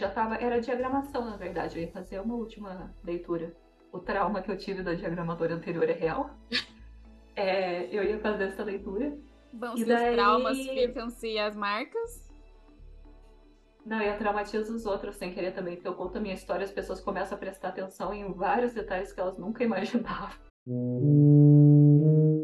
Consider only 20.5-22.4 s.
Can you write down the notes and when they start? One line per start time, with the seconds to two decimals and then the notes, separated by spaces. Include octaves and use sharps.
20.68 B2
21.01 D3
21.99 D#3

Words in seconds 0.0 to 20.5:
Já tava, era diagramação, na verdade. Eu ia fazer uma última leitura. O trauma que eu tive da diagramadora anterior é real. É, eu ia fazer essa leitura. Vão E se os daí- traumas, ficam-se as marcas. Não, e eu traumatizo os outros sem querer também, porque eu conto a minha história, as pessoas começam a prestar atenção em vários detalhes que elas nunca imaginavam,